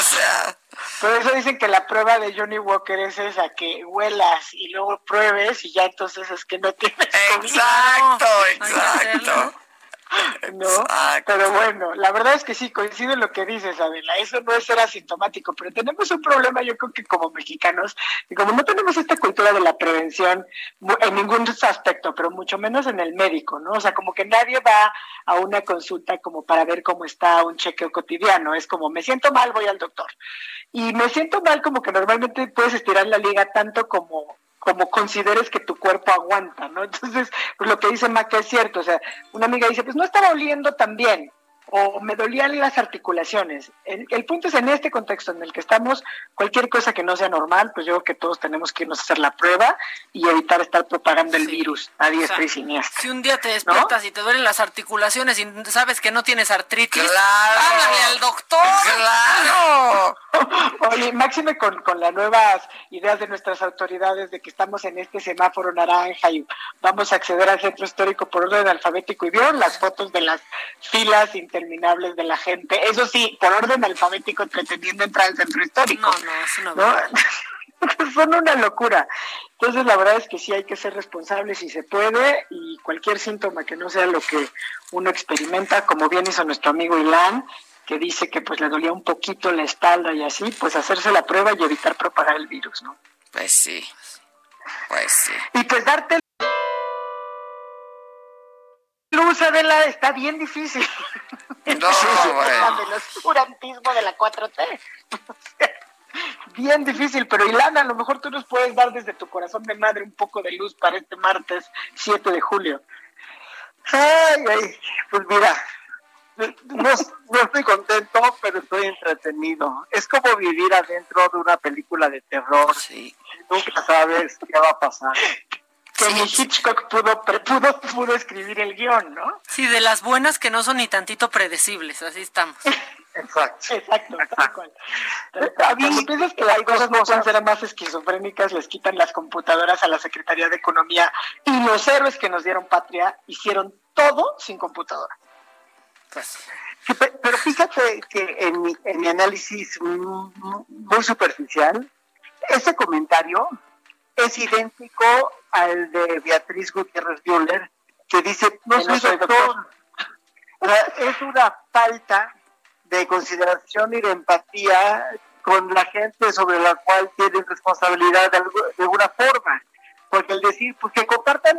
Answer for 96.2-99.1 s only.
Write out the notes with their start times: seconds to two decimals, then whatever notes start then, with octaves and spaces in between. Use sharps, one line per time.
96.40 B4 C5 D5 E5